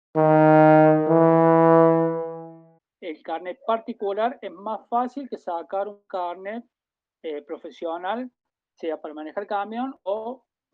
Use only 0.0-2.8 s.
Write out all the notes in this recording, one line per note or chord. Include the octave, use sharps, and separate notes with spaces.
D#3
E3